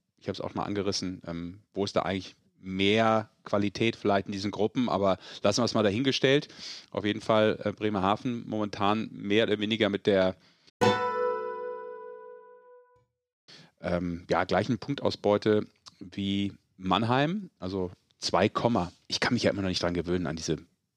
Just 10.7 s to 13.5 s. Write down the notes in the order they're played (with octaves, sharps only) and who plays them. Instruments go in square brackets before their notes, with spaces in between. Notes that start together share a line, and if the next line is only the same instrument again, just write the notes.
[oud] F#4 A4 [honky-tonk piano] B4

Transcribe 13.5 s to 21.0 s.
ähm, ja, gleichen Punktausbeute wie Mannheim, also 2, ich kann mich ja immer noch nicht dran gewöhnen an diese